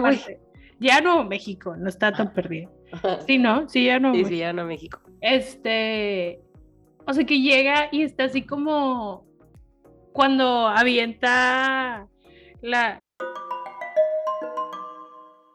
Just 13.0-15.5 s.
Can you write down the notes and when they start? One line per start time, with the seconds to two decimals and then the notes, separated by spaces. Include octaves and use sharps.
13.20 F4 C5 D#6
13.35 D6
13.51 B5
13.66 G5
13.81 F5
13.96 D#5
14.27 C6
14.42 D#4 B4
14.57 C6
14.73 D6